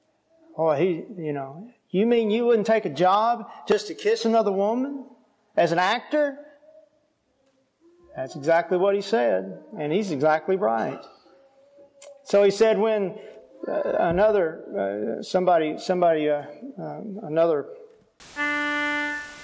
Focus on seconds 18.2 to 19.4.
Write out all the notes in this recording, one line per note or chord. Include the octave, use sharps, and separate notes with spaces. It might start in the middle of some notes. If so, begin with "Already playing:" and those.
D4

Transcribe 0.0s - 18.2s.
oh, he, you know, you mean you wouldn't take a job just to kiss another woman as an actor? That's exactly what he said, and he's exactly right. So he said when uh, another uh, somebody somebody uh, uh another